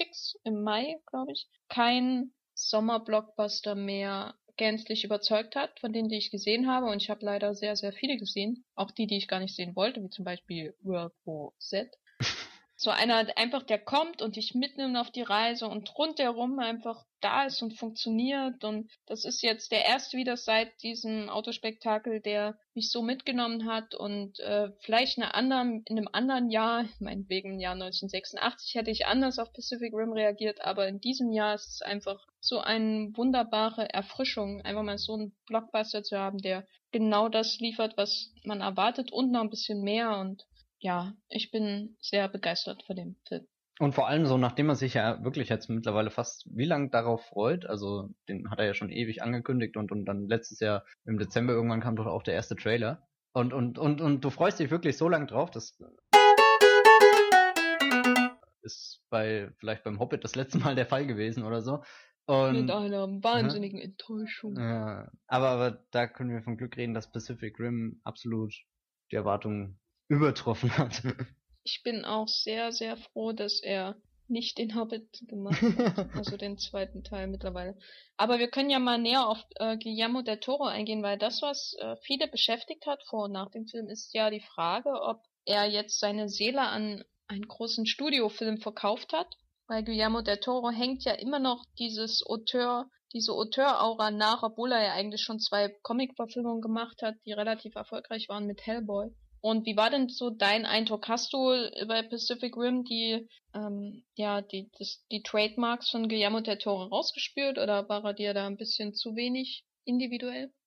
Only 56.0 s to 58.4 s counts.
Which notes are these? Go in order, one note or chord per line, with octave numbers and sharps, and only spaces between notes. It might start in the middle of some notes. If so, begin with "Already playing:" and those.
G#4 B4
A4 C#5
G#4 B4
A4 C#5
G#4 B4
A4
G#4
F#4
E4
C#4
B3
B3
B3